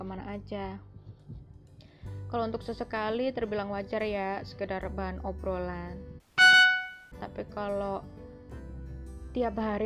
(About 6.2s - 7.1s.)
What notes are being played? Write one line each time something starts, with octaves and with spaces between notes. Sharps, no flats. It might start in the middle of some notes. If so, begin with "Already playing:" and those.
F#5